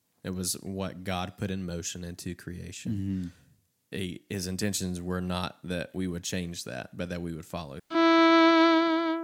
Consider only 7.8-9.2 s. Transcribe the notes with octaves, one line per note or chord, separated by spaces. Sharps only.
E4